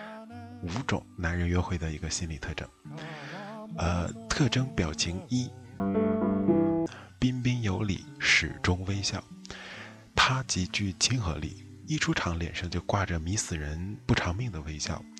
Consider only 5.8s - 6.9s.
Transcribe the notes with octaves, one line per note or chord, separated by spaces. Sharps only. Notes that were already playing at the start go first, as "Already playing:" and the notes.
Already playing: G2
A3
G2
E3